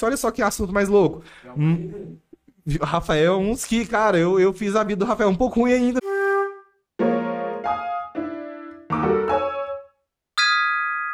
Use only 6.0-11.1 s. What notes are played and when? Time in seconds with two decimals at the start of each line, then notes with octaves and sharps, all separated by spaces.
6.02 G4
6.99 F3 G#3 A#3 A#4 C#5
7.64 F5 G#5 D#6
8.15 D4 E4
8.90 D#2 A#5 D6 E6
9.03 G3 F#4 A4 A#4
9.28 C#5 G#5 E6
10.38 D#6 F6 G#6 B6 D#7